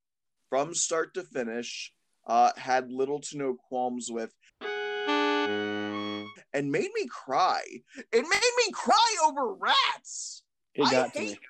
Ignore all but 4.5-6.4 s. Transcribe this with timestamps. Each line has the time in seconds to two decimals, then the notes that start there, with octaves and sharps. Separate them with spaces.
4.61 G#4 F#5
5.08 D4
5.47 G#2
5.91 C#6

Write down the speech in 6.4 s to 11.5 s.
and made me cry. It made me cry over rats. It I got to hate me.